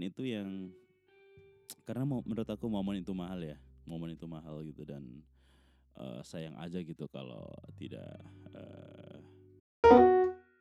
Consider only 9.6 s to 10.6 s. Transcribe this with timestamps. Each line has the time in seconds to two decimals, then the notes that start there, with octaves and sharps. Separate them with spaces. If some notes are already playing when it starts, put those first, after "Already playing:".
9.84 A#4
9.90 B3
9.97 F#4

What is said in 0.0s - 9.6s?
itu yang karena menurut aku momen itu mahal ya. Momen itu mahal gitu dan uh, sayang aja gitu kalau tidak uh,